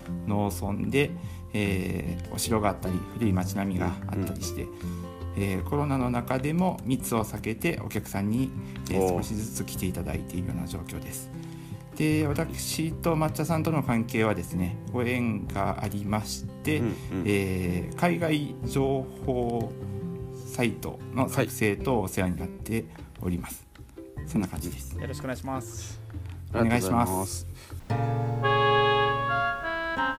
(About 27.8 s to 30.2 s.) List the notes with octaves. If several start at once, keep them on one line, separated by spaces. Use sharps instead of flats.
A#2 C#3 A4
G#4 C#5
F5
E4
C4 C#4 A#5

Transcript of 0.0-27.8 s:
農村で、えーお城があったり古い町並みがあったりして、えーコロナの中でも密を避けてお客さんに、えー。少しずつ来ていただいているような状況です。で私と抹茶さんとの関係はですねご縁がありまして、うんうん。えー海外情報サイトの作成とお世話になっております、そんな感じです。よろしくお願いします。お願いします。